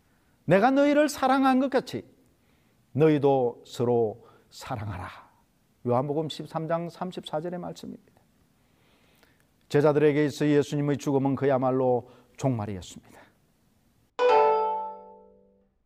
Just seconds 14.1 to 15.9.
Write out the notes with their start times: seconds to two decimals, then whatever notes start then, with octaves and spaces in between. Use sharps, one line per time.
14.19 B4
14.28 C3 G3 B3 A4